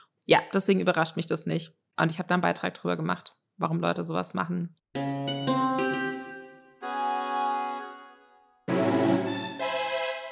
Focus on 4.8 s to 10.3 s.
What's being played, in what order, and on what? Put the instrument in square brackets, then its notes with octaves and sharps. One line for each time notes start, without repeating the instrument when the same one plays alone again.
[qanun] C#3
F#5
C4
G4
G4
[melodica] B3 C#4 F#4 G#4
[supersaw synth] A2 C3 F#3 C#4 E4
A5 A6
C5 E5 G#5 B5